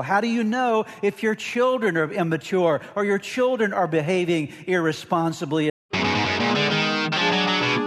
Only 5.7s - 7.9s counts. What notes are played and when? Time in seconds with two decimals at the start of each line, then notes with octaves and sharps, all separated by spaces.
5.94 F#2 G#3 B3 D#4 G#4
6.04 F#2
6.15 G#2
6.25 F#2
6.40 A#2
6.55 D3
6.71 D#3
7.13 D#3
7.16 F3 G#3 D4 G#4 D5
7.32 F#3
7.47 F#3
7.63 B2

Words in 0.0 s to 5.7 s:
How do you know if your children are immature or your children are behaving irresponsibly?